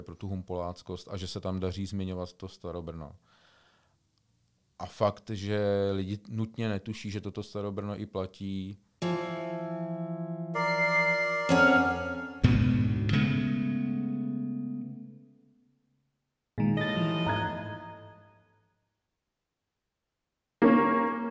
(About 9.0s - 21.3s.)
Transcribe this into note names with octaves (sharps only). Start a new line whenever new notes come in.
E3 F3
A#4 D5 C7
F2 C#4 F#5 F6
D2 G#2 B2 B3
C#3 G#3 A3 B3
A#2 D#3 G#3
D#2 A2 D#5 A6 A#6
E3 F3
G#2 A#5 F#6 G#6
A#3 C#4